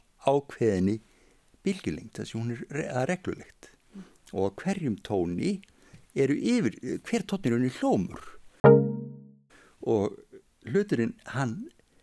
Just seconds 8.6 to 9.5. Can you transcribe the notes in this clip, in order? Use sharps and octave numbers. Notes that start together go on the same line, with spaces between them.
C#3 G#3 A#3 A#4